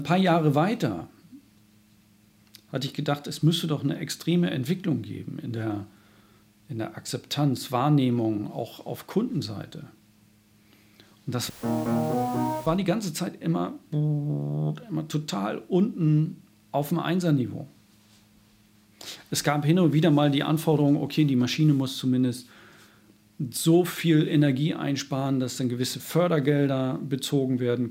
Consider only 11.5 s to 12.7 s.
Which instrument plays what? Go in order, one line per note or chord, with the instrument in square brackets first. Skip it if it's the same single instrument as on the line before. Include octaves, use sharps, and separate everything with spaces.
[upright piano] A#2 [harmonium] D#3
[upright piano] A#2 [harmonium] D#3
[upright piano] B2 [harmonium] B3
[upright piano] B2 [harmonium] D#4